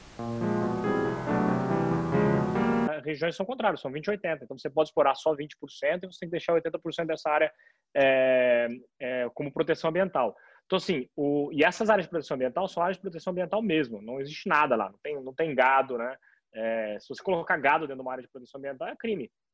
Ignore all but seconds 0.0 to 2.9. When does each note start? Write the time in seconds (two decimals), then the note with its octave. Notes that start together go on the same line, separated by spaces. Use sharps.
0.19 A#2
0.41 F3 G#3
0.62 B2
0.84 G3 C4 E4 G#4
1.05 C2
1.27 B2 F#3 A3 D4
1.48 C3
1.70 E3 G3
1.91 E2
2.12 C#3 F3 G#3
2.34 B2
2.55 G3 A#3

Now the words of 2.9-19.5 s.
regiões que são contrárias, são 20 e 80. Então, você pode explorar só 20% e você tem que deixar 80% dessa área como proteção ambiental. Então, assim, o, e essas áreas de proteção ambiental são áreas de proteção ambiental mesmo. Não existe nada lá, não tem, não tem gado, né? É, se você colocar gado dentro de uma área de proteção ambiental, é crime.